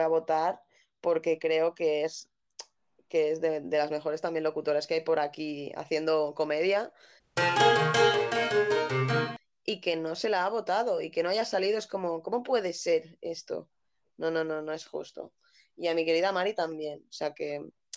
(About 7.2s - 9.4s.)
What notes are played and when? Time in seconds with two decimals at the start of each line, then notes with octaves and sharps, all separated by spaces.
7.37 F3
7.56 A#3 G#4
7.76 D#3
7.94 A#3 G#4
8.14 A#2
8.32 A#3 D#4
8.51 G#3
8.70 D#4 A#4
8.90 C3
9.08 D#3 A#3